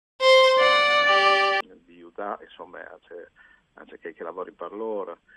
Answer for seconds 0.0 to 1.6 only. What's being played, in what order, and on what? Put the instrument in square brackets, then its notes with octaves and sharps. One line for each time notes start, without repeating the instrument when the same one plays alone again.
[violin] C5 C6
[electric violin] D5 [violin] F#5
[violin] G4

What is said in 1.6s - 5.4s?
di aiutare, insomma, chi che lavori per loro,